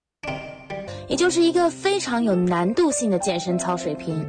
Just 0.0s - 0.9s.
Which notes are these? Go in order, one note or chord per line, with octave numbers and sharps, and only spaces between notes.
D4
C3 C4 D#4
G3